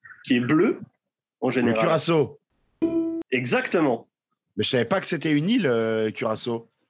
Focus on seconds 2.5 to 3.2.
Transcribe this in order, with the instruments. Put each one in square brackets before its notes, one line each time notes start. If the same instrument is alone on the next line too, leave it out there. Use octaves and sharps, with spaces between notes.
[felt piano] E4